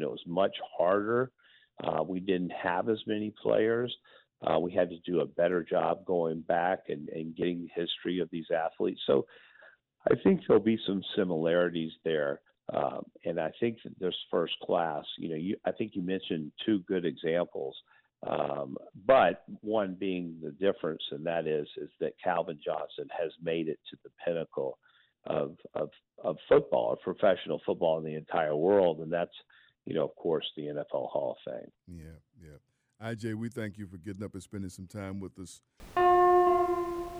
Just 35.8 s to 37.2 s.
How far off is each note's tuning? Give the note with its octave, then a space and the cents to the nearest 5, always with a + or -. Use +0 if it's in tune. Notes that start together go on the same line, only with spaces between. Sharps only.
F4 +40
F4 -15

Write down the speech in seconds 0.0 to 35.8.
It was much harder. Uh, we didn't have as many players. Uh, we had to do a better job going back and, and getting the history of these athletes. So I think there'll be some similarities there. Um, and I think that this first class, you know, you, I think you mentioned two good examples. Um, but one being the difference, and that is is that Calvin Johnson has made it to the pinnacle of of of football, of professional football in the entire world, and that's you know, of course, the NFL Hall of Fame. Yeah, yeah. IJ, we thank you for getting up and spending some time with us